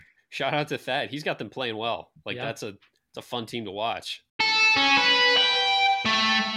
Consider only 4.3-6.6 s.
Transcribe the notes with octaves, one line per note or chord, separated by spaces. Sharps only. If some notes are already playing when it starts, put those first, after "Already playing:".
A4
C#4
B4
G5
A3